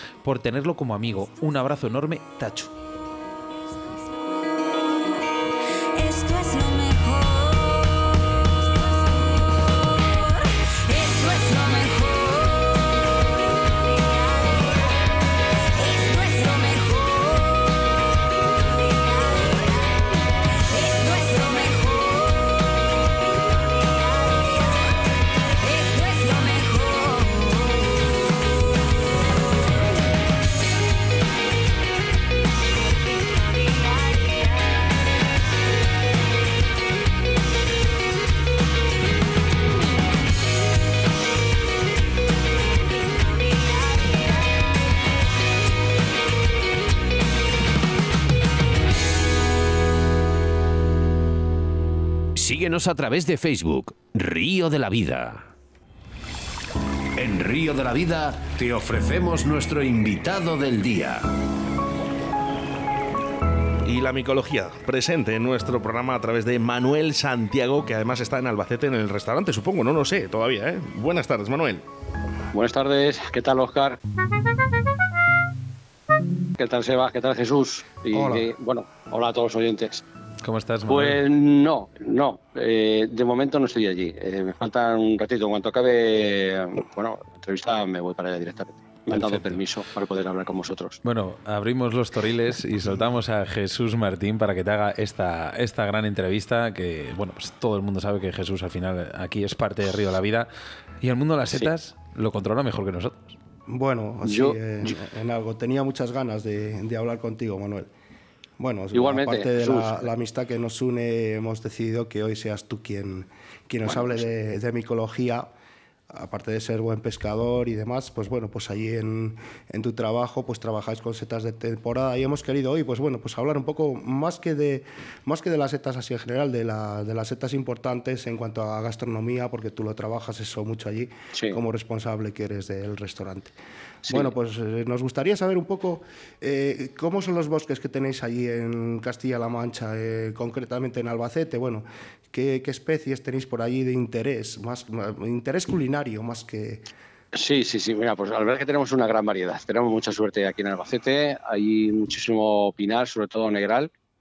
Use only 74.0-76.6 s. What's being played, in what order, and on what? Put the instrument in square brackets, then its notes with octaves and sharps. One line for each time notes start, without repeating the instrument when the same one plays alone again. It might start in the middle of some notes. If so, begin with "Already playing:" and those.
[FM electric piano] G#2
G#2
[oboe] F#4
[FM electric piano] A#2
[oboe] G#4
[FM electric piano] C3
[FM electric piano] A#2 [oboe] A#4
[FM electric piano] G#2
[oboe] C5
[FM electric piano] F#2
[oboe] A#4
[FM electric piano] G#2
[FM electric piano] G#2 [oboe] C#5
[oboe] F#5
F5
[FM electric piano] C3
[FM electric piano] C#3 [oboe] D#5
[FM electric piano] F3
F#3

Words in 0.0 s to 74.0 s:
Por tenerlo como amigo. Un abrazo enorme, Tachu. Síguenos a través de Facebook, Río de la Vida. En Río de la Vida te ofrecemos nuestro invitado del día. Y la micología, presente en nuestro programa a través de Manuel Santiago, que además está en Albacete en el restaurante, supongo, no lo sé todavía. ¿eh? Buenas tardes, Manuel. Buenas tardes, ¿qué tal Oscar?